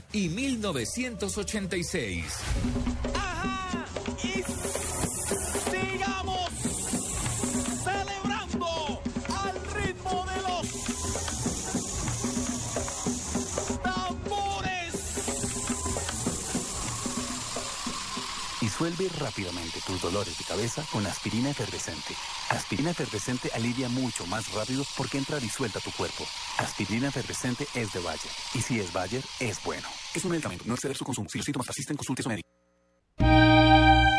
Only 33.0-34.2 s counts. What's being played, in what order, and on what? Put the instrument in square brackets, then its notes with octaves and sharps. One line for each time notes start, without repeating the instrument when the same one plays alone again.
[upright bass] A#1 [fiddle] D#4 [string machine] G5